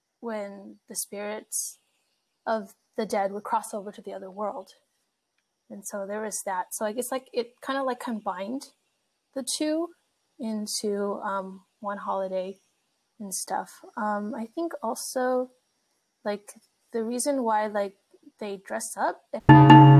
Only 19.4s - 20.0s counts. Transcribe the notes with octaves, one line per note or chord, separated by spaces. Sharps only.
C#3 D#4
D#4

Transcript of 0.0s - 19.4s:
when the spirits of the dead would cross over to the other world. And so there was that. So I guess like it kind of like combined the two into um, one holiday and stuff. Um, I think also like the reason why like they dress up, it